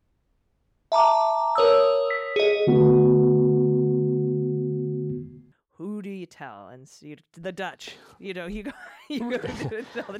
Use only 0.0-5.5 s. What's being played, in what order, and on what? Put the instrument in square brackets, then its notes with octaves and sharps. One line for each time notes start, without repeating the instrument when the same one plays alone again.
[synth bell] E5 A5 A#5 D6
A#4 C#5 D#6 E6
B6
G#4 D#5
[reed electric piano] D3 A3 B3 F#4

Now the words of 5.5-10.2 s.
who do you tell? And so you, the Dutch, you know, you go, you go to tell the Dutch.